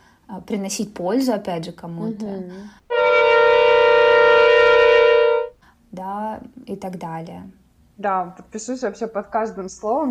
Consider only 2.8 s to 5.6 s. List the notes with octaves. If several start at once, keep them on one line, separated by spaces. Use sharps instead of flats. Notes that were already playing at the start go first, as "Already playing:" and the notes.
A#4 B4 D5